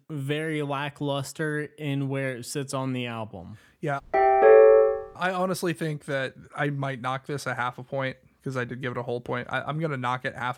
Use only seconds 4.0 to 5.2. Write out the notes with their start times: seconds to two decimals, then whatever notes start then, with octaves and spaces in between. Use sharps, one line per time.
4.14 G4 E5 G5
4.42 G4 A4 C#5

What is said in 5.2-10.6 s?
I honestly think that I might knock this a half a point because I did give it a whole point. I, I'm gonna knock it half